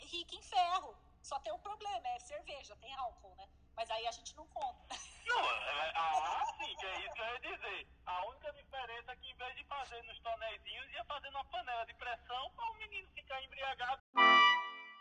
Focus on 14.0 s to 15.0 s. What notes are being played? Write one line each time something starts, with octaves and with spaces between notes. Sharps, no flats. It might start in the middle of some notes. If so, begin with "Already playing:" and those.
A3 C4 F4 B5 D6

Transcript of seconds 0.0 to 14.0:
rica em ferro. Só tem um problema, é cerveja, tem álcool, né? Mas aí a gente não conta. Não, é, ah, sim,